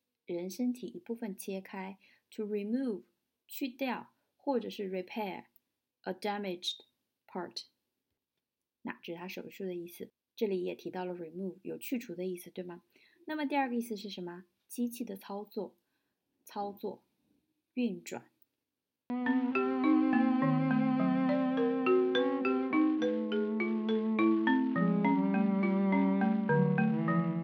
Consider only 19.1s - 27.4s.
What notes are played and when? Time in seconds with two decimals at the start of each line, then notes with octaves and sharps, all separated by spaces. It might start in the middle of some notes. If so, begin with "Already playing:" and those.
Already playing: B3
19.26 C4
19.55 C4 G4
19.84 D#4
20.13 A#3
20.42 D#3
20.71 A3
21.00 F#3
21.29 D5
21.57 A#4
21.86 F#4
22.15 C#4 B4
22.44 C4 G4
22.73 C4 D#4
23.02 A3 B4
23.32 G#4
23.60 F4
23.89 A4
24.19 E4
24.47 C4
24.76 F3 G#3
25.05 C#4
25.19 G3
25.34 A3
25.63 F4
25.92 C#4
26.21 A3
26.49 D3 F#3
26.78 A3
26.94 E3
27.08 F3